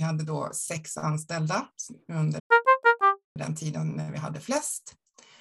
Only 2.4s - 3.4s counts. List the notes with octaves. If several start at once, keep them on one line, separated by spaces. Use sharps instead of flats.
A#4
C5
A#4
G4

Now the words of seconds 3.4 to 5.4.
den tiden när vi hade flest.